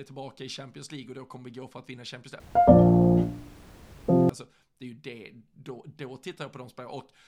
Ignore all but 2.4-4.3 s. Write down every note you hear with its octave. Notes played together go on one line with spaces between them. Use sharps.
F5
A#1 A#2 F3 D5
C3 F3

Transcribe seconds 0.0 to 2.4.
tillbaka i Champions League och då kommer vi gå för att vinna Champions League.